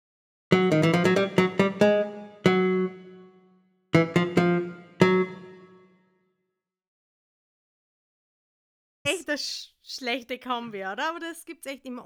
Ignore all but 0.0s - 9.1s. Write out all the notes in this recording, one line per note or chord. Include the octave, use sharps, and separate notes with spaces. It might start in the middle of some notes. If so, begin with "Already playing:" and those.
F#3
D#3
E3
F3
F#3
G3
F#3
G3
G#3
F#3
E3
F3
F3
F#3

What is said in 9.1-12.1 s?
Das ist echt eine sch schlechte Kombi, oder? Aber das gibt es echt immer.